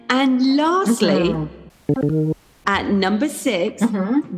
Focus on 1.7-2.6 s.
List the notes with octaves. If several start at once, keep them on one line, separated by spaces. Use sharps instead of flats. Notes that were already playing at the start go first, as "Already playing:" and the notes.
D3
C4
D3
D#3